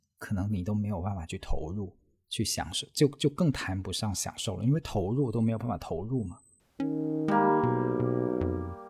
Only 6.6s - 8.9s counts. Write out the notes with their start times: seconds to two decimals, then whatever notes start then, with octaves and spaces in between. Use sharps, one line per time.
6.80 D#3 C#4
7.28 G3 G#3 A#3
7.63 B1 B2
8.00 B2
8.41 F2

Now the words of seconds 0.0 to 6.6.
可能你都没有办法去投入、去享受，就就更谈不上享受了，因为投入都没有办法投入嘛，